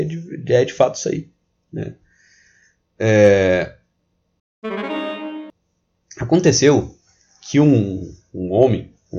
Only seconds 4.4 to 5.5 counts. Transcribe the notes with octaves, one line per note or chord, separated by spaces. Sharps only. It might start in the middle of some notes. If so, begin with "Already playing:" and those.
A3
G3
G#3
C#4
D#4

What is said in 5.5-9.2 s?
aconteceu que um, um homem, um